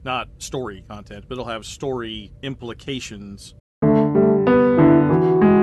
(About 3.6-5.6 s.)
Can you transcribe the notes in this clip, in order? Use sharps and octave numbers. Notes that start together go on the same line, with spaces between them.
D3 A3
G3 A3
B3
D3 E4
E3 F#4
G#3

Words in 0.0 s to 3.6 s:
Not story content but it'll have story implications.